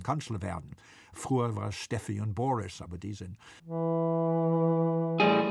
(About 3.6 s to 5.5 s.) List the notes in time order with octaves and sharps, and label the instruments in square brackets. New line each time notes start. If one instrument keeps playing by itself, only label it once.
[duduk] E3
[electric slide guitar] A2 G3 G#4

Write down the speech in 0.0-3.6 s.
Kanzler werden. Früher war Steffi und Boris, aber die sind